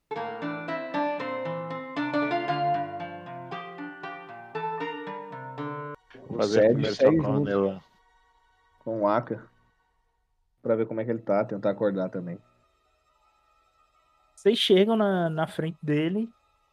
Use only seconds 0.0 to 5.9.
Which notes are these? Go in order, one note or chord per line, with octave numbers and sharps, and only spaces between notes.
A4
A2 A#3 A#4
E3 D4 D5
C4 E4 E5
G3 D4 D5
A#2 C4 C5
E3
C4
C3 D4 D5
D4 D5
A3
F4 F5
D3 F4 F5
G2
F3
C3
F3 G4 G5
D4
F3 G4 G5
A#2
E3 A4 A5
D4 A#4 A#5
G3
C3
D3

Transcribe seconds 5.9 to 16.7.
O segue junto com o Aka pra ver como é que ele tá, tentar acordar também. Vocês chegam na, na frente dele,